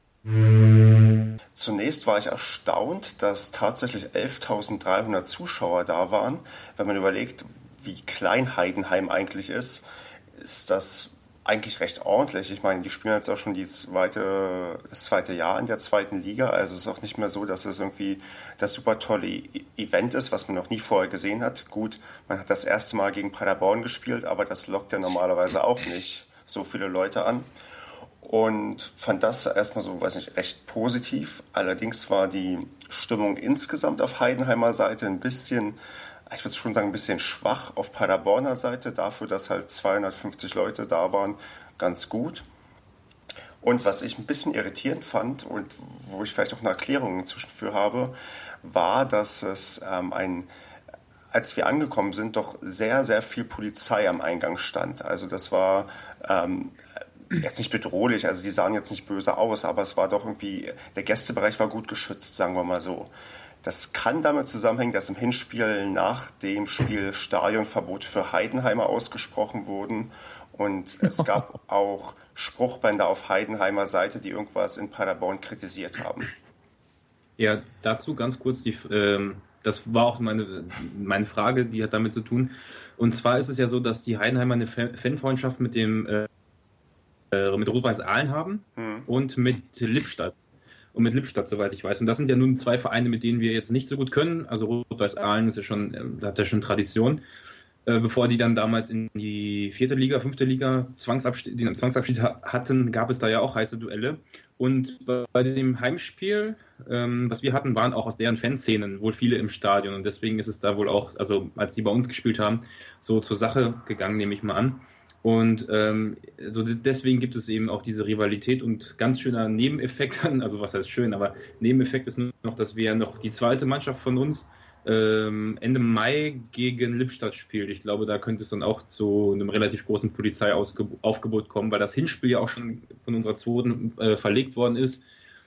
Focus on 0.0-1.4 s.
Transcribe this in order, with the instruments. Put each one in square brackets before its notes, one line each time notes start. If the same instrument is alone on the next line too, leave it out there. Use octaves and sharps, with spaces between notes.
[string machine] A2